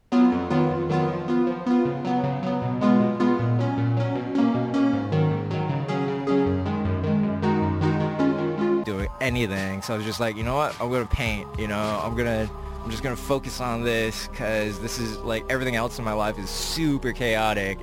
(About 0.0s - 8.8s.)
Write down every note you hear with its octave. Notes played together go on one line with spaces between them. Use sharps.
F#3 B3 F4
F2
D#3 F#3 B3 F4
F2
D#3 F#3 B3 F4
F3
B3 F4
F3
B3 F4
C#3
F#3 B3
C#3
F#3 B3
B2
G#3 B3 F4
B2
G#3 B3 F4
A#2
F#3 C#4
A#2
F#3 C#4
B2
A#3 C#4
B2
A#3 C#4
G#2
D#3 F#3
G#2
D#3 F#3
C#3
F#3 C#4 G#4
C#3
F#3 C#4 G#4
F#2
D#3 G#3
F#2
D#3 G#3
F#2
D#3 G#3 D#4 F#4
F#2
D#3 G#3 D#4 F#4
D#3
G#3 C#4 F4
D#3
G#3 C#4 F4